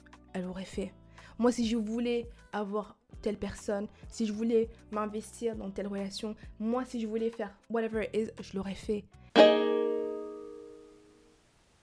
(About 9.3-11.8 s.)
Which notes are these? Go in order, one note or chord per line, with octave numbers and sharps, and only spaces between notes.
A#3 D#4 G#4 A4 D#5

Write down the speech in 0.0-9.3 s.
elle aurait fait. Moi, si je voulais avoir telle personne, si je voulais m'investir dans telle relation, moi si je voulais faire whatever it is, je l'aurais fait.